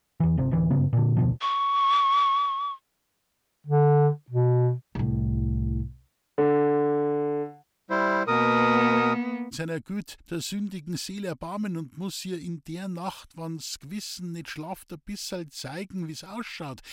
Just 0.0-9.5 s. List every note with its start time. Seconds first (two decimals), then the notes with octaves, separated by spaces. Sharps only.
0.20 E2 E3
0.37 G1 C3
0.51 D1 D2 E3
0.70 F#1 G2 C#3 B3
0.93 A#2 D3
1.17 F1 D2 B2 F3
1.41 C#6
3.67 D3
4.31 B2
4.95 C2 A2
6.38 D3
7.90 G3 E4 C5
8.27 B2 A#3 B3 A#4 D#6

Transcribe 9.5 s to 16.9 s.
seiner Güte der sündigen Seele erbarmen und muss ihr in der Nacht, wann's Gewissen nicht schlaft, ein bisserl zeigen, wie's ausschaut